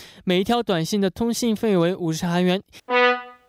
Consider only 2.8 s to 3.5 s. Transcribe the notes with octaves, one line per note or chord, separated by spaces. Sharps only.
B3